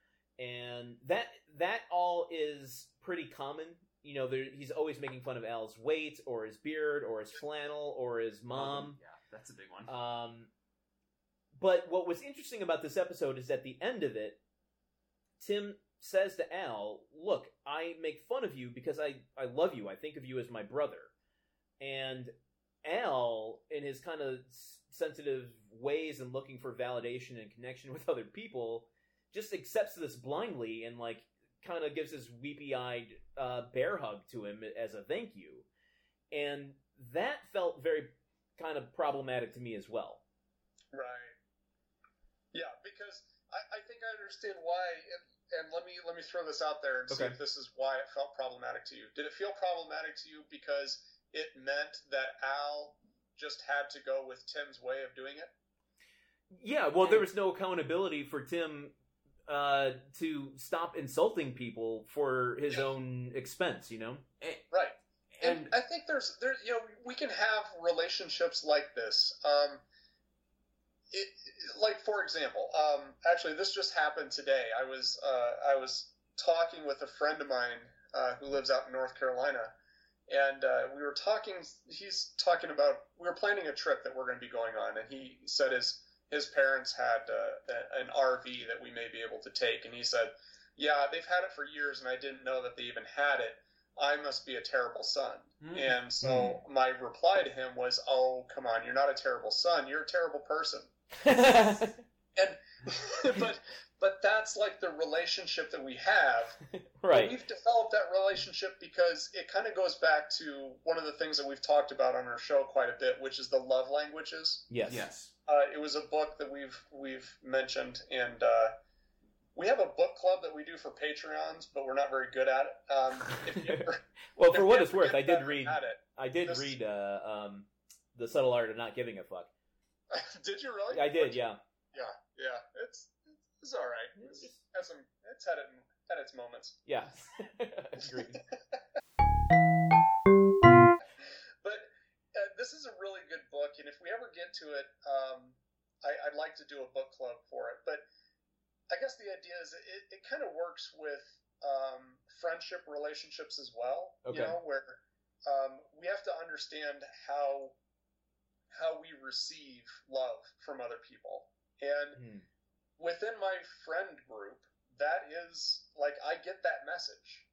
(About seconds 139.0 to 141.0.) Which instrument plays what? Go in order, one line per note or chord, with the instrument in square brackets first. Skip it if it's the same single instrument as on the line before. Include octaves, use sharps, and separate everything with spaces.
[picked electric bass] D1 [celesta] G#5
[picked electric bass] E3 [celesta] F5 B6
[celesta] G5 A5
[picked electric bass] G3 [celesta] G4
[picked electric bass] A2 C3 B3 [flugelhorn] F4 [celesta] C6 B6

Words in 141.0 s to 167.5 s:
but uh, this is a really good book, and if we ever get to it, um, I, would like to do a book club for it. But I guess the idea is it, it kind of works with um, friendship relationships as well. Okay. You know, where um, we have to understand how how we receive love from other people, and Hmm. within my friend group, that is like I get that message.